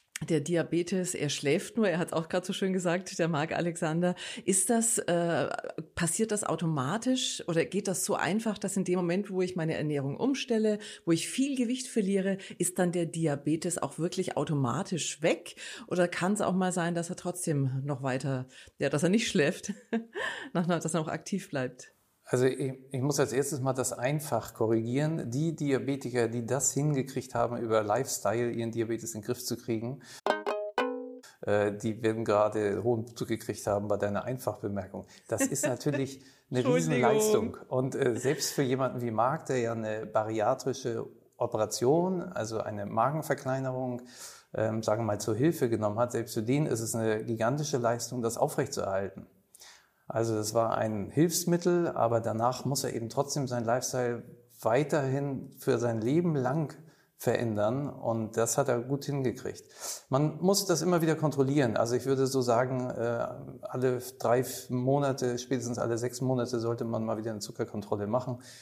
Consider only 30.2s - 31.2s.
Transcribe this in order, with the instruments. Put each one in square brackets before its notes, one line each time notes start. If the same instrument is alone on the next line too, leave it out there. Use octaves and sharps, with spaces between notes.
[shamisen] G#3 D#4
G#4 C#5 D#5
C4 A4 B4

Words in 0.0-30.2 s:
der Diabetes, er schläft nur, er hat auch gerade so schön gesagt, der Marc Alexander. Ist das, äh, passiert das automatisch oder geht das so einfach, dass in dem Moment, wo ich meine Ernährung umstelle, wo ich viel Gewicht verliere, ist dann der Diabetes auch wirklich automatisch weg? Oder kann es auch mal sein, dass er trotzdem noch weiter, ja, dass er nicht schläft, dass er noch aktiv bleibt? Also ich, ich, muss als erstes mal das einfach korrigieren. Die Diabetiker, die das hingekriegt haben, über Lifestyle ihren Diabetes in den Griff zu kriegen,